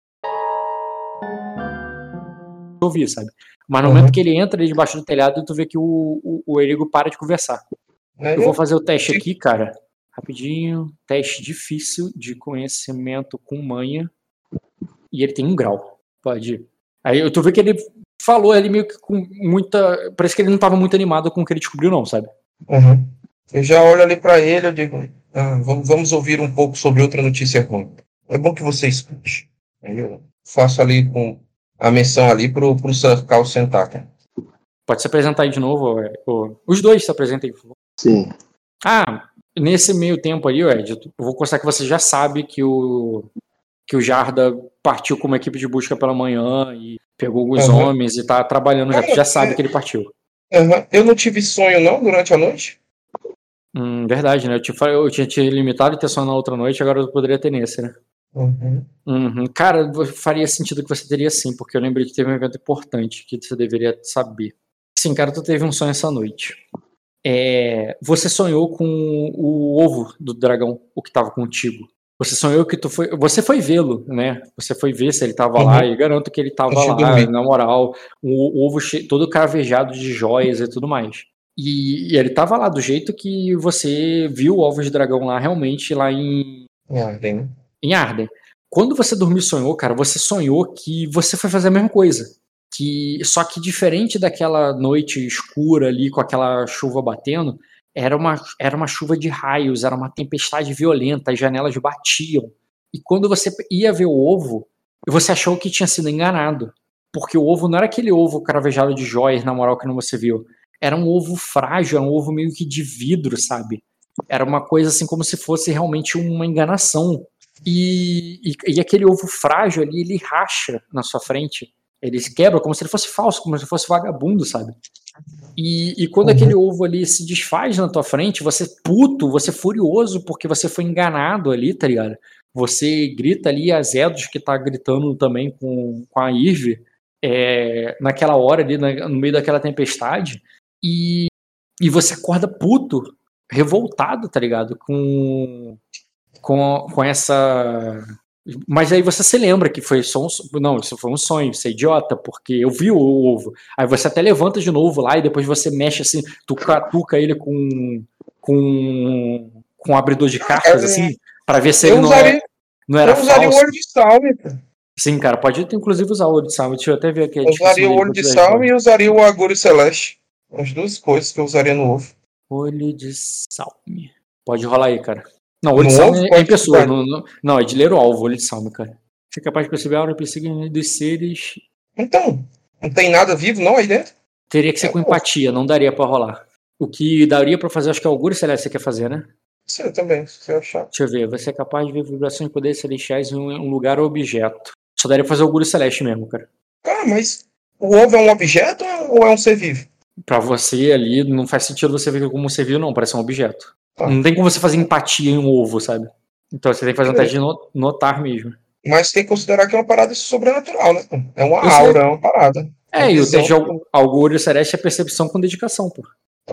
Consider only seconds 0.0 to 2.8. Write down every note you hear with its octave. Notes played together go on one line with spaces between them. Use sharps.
A4 C#5 D#5 G#5 A#5 B5
G#3 F#5 A6
D2 B3 F5 D6 G6
F3